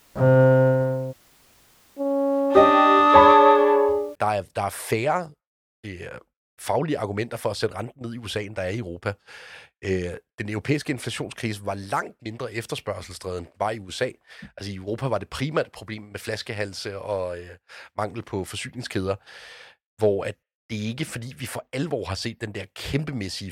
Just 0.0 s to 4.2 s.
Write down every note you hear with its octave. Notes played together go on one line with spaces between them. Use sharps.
C3
C#4
D4 G4 D#5 D#6
G#4 C#5 A5 B5